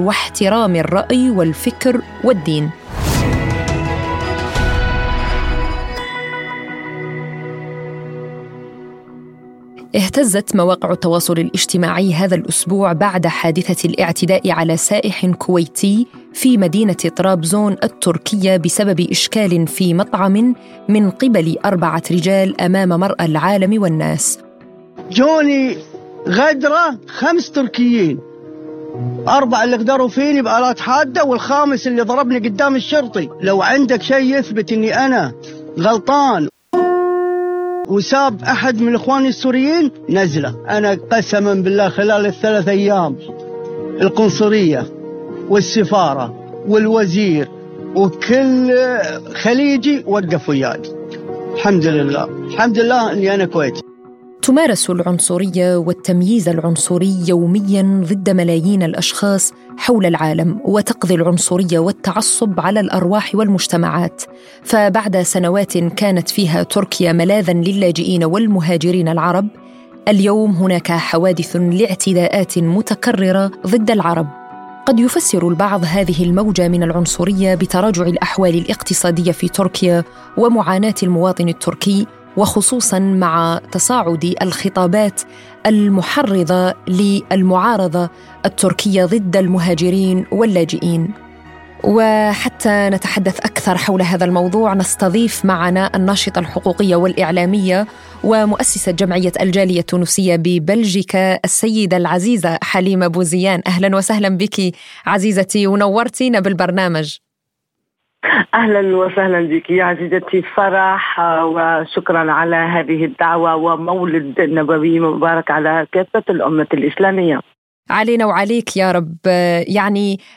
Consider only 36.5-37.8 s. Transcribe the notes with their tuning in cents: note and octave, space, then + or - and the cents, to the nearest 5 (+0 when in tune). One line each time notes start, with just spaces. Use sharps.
F4 +40